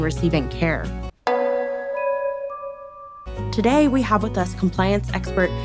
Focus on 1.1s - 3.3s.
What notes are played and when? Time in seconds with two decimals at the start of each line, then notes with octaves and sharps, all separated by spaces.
1.27 B3 C#5 B6
1.93 D5 B5 D#7
2.50 D6